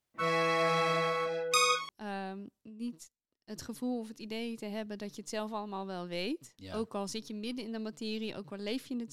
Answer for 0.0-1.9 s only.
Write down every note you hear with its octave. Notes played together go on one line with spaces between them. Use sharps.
E3 B4 E5 G#5 C#6 E6
C#6 D#6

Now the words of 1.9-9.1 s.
ehm, niet het gevoel of het idee te hebben dat je het zelf allemaal wel weet. Ja. Ook al zit je midden in de materie, ook al leef je het